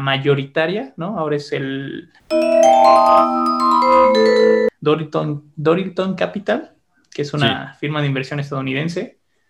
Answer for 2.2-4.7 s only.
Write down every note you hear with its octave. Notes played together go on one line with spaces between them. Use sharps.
B3 E4 D#5
E5
E5
G5
A5
C6
D#6
D#6
B3 E4 E6
D#6
C6
B5
C5
C5
A3 E4
A4
B4
A4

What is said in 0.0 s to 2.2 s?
mayoritaria, ¿no? Ahora es el